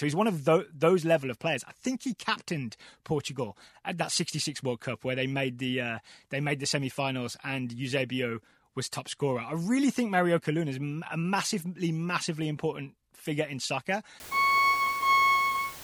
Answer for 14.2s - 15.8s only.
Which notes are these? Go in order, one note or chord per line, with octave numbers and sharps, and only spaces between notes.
C#6
C#6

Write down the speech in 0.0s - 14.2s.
So he's one of tho- those level of players. I think he captained Portugal at that 66 World Cup where they made the uh, they made the semi-finals and Eusebio was top scorer. I really think Mario Coluna is a massively massively important figure in soccer,